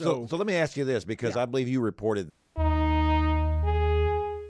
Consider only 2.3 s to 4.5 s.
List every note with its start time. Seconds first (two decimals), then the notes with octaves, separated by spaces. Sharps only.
2.57 D#2 D#4
3.64 G#4